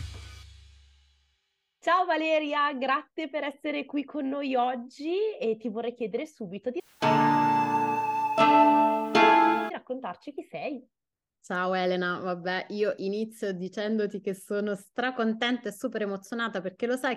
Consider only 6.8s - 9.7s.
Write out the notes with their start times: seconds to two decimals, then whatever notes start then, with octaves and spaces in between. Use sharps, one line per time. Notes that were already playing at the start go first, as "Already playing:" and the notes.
7.02 A#2 D3 G#3 A5
8.38 A3 D4 E5
9.15 A3 E4 F4 G#4